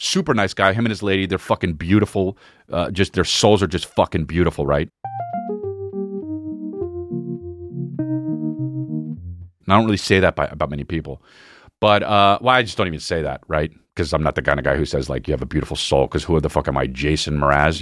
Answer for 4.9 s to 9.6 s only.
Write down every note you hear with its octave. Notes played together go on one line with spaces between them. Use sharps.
A#2 G5
F5
G3 A#3 F5
G#4
G2 G4
G3 A#3 G4
G2 D#4
G3 A#3
G4
F2 F4
C#3 F3 A#3
F2
C#3 F3 A#3
C3 D#4
D#3 A#3
C3
D#3 A#3
F2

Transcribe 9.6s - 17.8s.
And I don't really say that by, about many people, but uh, well, I just don't even say that, right? Because I'm not the kind of guy who says like you have a beautiful soul. Because who the fuck am I, Jason Mraz?